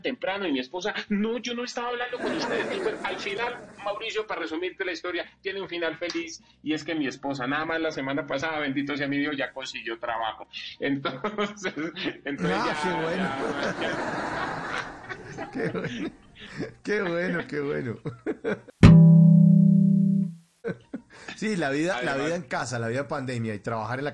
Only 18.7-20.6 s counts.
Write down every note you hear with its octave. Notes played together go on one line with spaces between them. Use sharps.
E3 G3